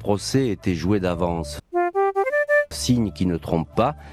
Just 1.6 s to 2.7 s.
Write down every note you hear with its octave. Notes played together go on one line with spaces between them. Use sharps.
F4
G4
G4
C5
D5
D5